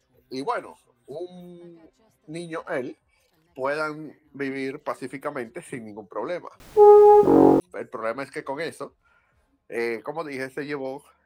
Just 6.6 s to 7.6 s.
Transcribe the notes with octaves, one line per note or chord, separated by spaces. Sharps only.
G#4
F#1